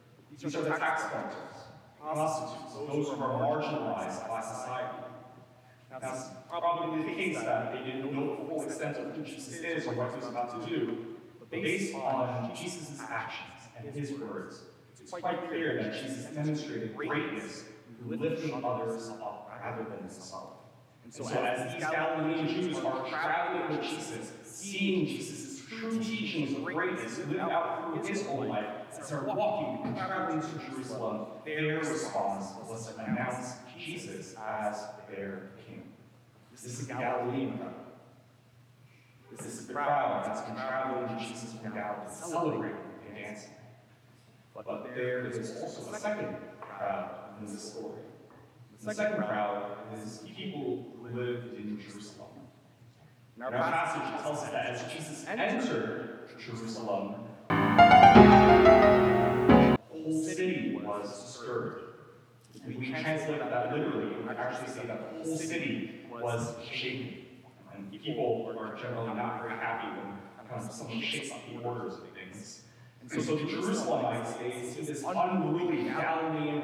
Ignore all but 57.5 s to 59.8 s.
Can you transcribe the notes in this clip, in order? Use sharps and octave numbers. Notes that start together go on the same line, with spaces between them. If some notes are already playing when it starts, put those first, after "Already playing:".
Already playing: A1 G2
F5
F#5
G5
C#2 B2 G#3 G#5
G5
F5
E5
D#5
D2 C#3 F#3 B3